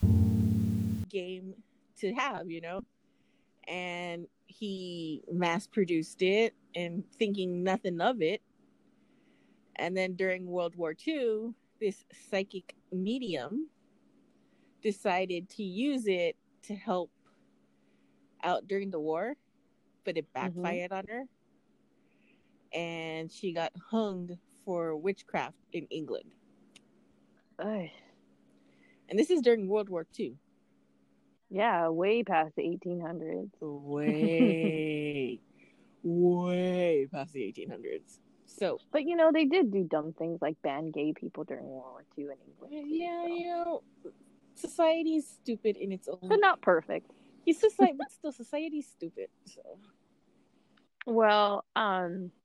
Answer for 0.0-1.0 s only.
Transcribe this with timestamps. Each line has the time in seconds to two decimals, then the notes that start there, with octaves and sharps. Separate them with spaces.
0.02 F#2 A2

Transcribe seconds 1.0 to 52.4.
game to have, you know? And he mass produced it and thinking nothing of it. And then during World War II, this psychic medium decided to use it to help out during the war, but it mm-hmm. backfired on her and she got hung for witchcraft in England. Ugh. And this is during World War II. Yeah, way past the 1800s. Way, way past the 1800s. So, But you know, they did do dumb things like ban gay people during World War II in England. yeah, so. you know, society is stupid in its own. But not perfect. It's society, but still, society's stupid. So, Well, um,